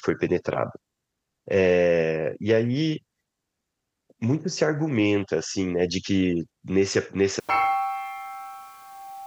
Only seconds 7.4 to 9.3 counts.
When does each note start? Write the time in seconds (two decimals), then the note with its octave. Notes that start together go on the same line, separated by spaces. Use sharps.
7.49 G5 C#6 E6 C7 C#7 E7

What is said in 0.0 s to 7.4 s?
foi penetrado. É, e aí, muito se argumenta, assim, né, de que nesse, nesse